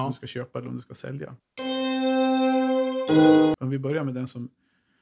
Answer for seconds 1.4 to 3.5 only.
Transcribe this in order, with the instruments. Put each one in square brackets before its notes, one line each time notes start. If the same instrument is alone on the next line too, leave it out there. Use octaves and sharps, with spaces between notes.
[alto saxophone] C4 [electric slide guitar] C5
[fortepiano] D#3 [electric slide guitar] G#4 [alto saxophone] B4